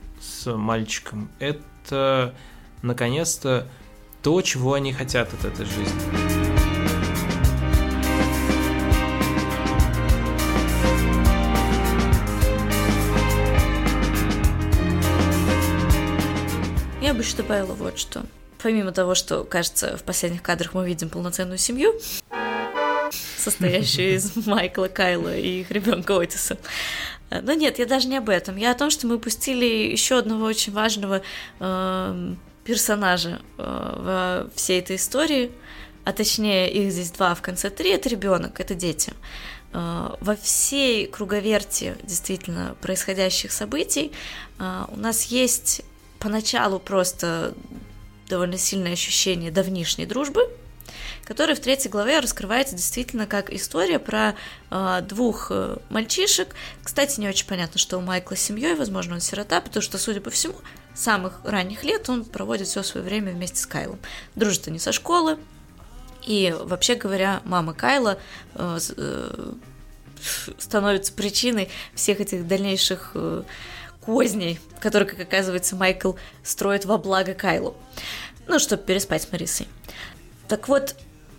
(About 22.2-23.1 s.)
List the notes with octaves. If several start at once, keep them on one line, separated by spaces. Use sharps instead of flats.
A2 B3 G4 A#4 G#5
D4 A4 B4 D5 B5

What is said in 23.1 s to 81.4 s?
состоящую из Майкла Кайла и их ребенка Отиса. Но нет, я даже не об этом. Я о том, что мы упустили еще одного очень важного э, персонажа э, во всей этой истории, а точнее их здесь два, в конце три, это ребенок, это дети. Э, во всей круговерти действительно происходящих событий э, у нас есть поначалу просто довольно сильное ощущение давнишней дружбы, которая в третьей главе раскрывается действительно как история про э, двух э, мальчишек. Кстати, не очень понятно, что у Майкла с семьей, возможно, он сирота, потому что, судя по всему, с самых ранних лет он проводит все свое время вместе с Кайлом. Дружат они со школы, и вообще говоря, мама Кайла э, э, становится причиной всех этих дальнейших э, козней, которые, как оказывается, Майкл строит во благо Кайлу. Ну, чтобы переспать с Марисой. Так вот,